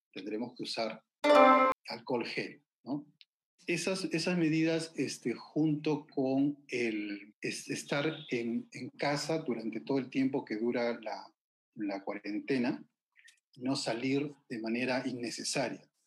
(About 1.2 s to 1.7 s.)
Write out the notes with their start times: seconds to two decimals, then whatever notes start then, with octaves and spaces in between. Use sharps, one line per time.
1.24 D4
1.29 D5
1.35 C4